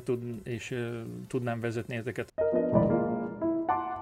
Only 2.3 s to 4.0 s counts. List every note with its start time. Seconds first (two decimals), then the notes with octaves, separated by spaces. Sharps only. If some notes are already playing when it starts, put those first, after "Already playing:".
2.38 A#4 D#5
2.52 F3 B3 D4 A#4 D#5
2.72 E1 A#1 G#2 D#3 D5 B5
2.88 G#3 A#3 F4
3.41 E4
3.69 F#5 A5 C6 D6